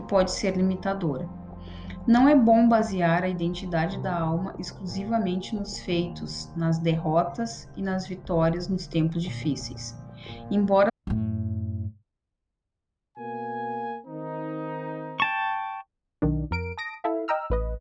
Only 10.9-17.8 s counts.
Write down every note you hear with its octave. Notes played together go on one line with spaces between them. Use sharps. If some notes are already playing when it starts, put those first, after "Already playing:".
F#2 A2
B2 A#3 G#5
D#3 C4 D#4
G5 A5 C#6
B1 D#3 D4
F2 A#4 D7
A5 D#6 A#6 D7
E4 A4 E5 F5
D#5 G5 A#5 E6 F6
A1 B4 D#5